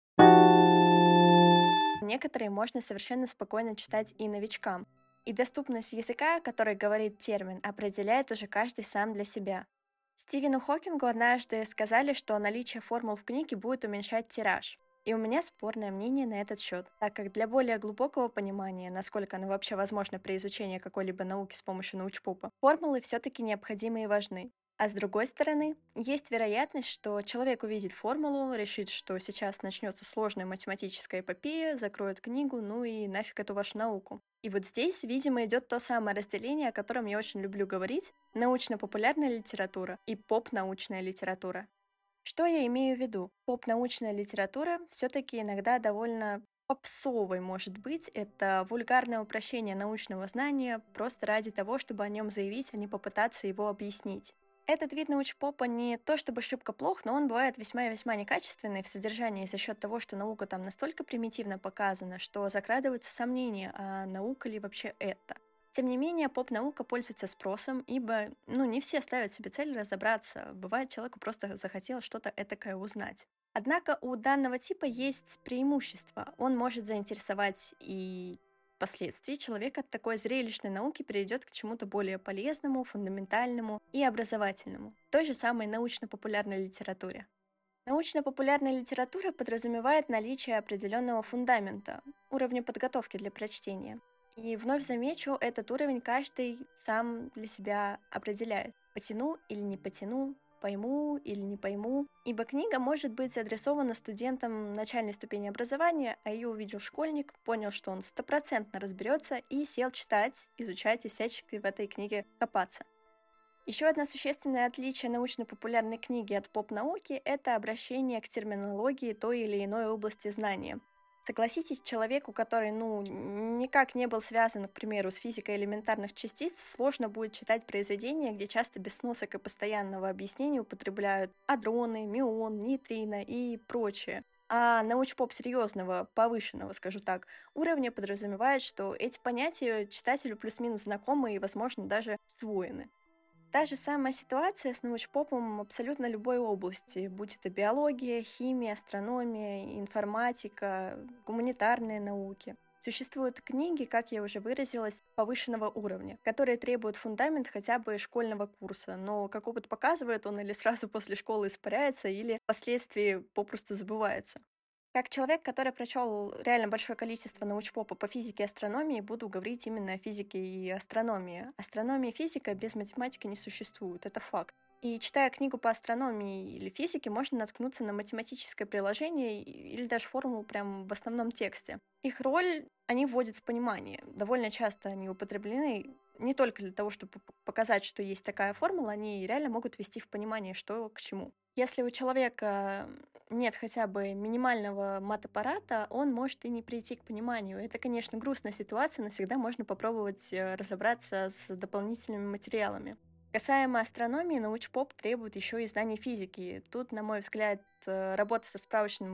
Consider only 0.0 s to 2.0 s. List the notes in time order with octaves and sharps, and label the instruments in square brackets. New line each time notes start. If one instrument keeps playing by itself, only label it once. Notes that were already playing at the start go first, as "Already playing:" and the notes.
[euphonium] F3 [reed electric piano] D#4 G4 [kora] F#4 [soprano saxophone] A5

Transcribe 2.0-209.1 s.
некоторые можно совершенно спокойно читать и новичкам. И доступность языка, который говорит термин, определяет уже каждый сам для себя. Стивену Хокингу однажды сказали, что наличие формул в книге будет уменьшать тираж. И у меня спорное мнение на этот счет, так как для более глубокого понимания, насколько оно вообще возможно при изучении какой-либо науки с помощью научпопа, формулы все-таки необходимы и важны. А с другой стороны, есть вероятность, что человек увидит формулу, решит, что сейчас начнется сложная математическая эпопея, закроет книгу, ну и нафиг эту вашу науку. И вот здесь, видимо, идет то самое разделение, о котором я очень люблю говорить, научно-популярная литература и поп-научная литература. Что я имею в виду? Поп-научная литература все-таки иногда довольно попсовой может быть. Это вульгарное упрощение научного знания просто ради того, чтобы о нем заявить, а не попытаться его объяснить. Этот вид научпопа не то чтобы шибко плох, но он бывает весьма и весьма некачественный в содержании за счет того, что наука там настолько примитивно показана, что закрадывается сомнение, а наука ли вообще это. Тем не менее, поп-наука пользуется спросом, ибо ну, не все ставят себе цель разобраться. Бывает, человеку просто захотелось что-то этакое узнать. Однако у данного типа есть преимущество. Он может заинтересовать и впоследствии человек от такой зрелищной науки перейдет к чему-то более полезному, фундаментальному и образовательному, той же самой научно-популярной литературе. Научно-популярная литература подразумевает наличие определенного фундамента, уровня подготовки для прочтения. И вновь замечу, этот уровень каждый сам для себя определяет. Потяну или не потяну, пойму или не пойму, ибо книга может быть адресована студентам начальной ступени образования, а ее увидел школьник, понял, что он стопроцентно разберется и сел читать, изучать и всячески в этой книге копаться. Еще одно существенное отличие научно-популярной книги от поп-науки— это обращение к терминологии той или иной области знания. Согласитесь, человеку, который, ну, никак не был связан, к примеру, с физикой элементарных частиц, сложно будет читать произведения, где часто без сносок и постоянного объяснения употребляют адроны, мион, нейтрино и прочее. А научпоп серьезного, повышенного, скажу так, уровня подразумевает, что эти понятия читателю плюс-минус знакомы и, возможно, даже усвоены. Та же самая ситуация с научпопом абсолютно любой области, будь это биология, химия, астрономия, информатика, гуманитарные науки. Существуют книги, как я уже выразилась, повышенного уровня, которые требуют фундамент хотя бы школьного курса, но, как опыт показывает, он или сразу после школы испаряется, или впоследствии попросту забывается. Как человек, который прочел реально большое количество научпопа по физике и астрономии, буду говорить именно о физике и астрономии. Астрономия и физика без математики не существуют, это факт. И читая книгу по астрономии или физике, можно наткнуться на математическое приложение или даже формулу прям в основном тексте. Их роль они вводят в понимание. Довольно часто они употреблены не только для того, чтобы показать, что есть такая формула, они реально могут ввести в понимание, что к чему. Если у человека нет хотя бы минимального мат-аппарата, он может и не прийти к пониманию. Это, конечно, грустная ситуация, но всегда можно попробовать э, разобраться с дополнительными материалами. Касаемо астрономии, научпоп требует еще и знаний физики. Тут, на мой взгляд, э, работа со справочным